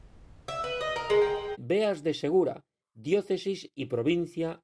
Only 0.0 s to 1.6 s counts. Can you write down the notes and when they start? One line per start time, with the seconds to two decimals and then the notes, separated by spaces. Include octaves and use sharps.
0.48 E5
0.64 B4
0.81 D#5
0.96 A#4
1.10 G#3
1.22 G5